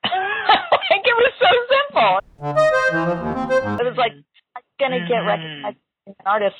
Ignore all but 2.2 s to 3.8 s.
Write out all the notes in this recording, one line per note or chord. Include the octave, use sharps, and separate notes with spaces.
D3
D#5
C5
E3
F3
D#2
C4
C5
G#2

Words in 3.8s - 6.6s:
It was like, I'm gonna mm-hmm. get recognized as an artist.